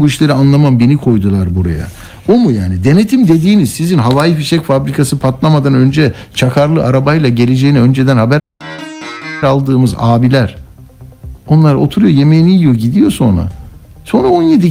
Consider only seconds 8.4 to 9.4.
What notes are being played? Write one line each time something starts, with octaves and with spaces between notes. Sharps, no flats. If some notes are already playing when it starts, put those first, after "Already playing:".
D#2
D#4
A#2
D#3